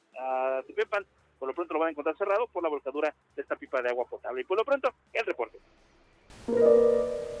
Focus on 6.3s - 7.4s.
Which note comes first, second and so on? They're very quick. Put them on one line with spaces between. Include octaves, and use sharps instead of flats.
A#3 B4 A#4 D#5 D5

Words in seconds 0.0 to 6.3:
a Tepepan, por lo pronto lo van a encontrar cerrado por la volcadura de esta pipa de agua potable. Y por lo pronto, el reporte.